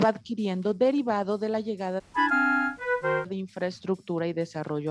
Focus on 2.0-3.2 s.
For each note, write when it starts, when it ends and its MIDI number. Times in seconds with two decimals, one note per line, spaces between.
2.16 2.29 62
2.16 2.29 64
2.16 2.29 80
2.16 2.29 81
2.16 2.29 83
2.31 2.68 60
2.31 2.68 62
2.31 2.68 77
2.31 2.68 80
2.31 2.68 89
2.79 2.96 71
3.02 3.20 51
3.02 3.20 66
3.02 3.20 70
3.02 3.20 72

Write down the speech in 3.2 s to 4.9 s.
de infraestructura y desarrollo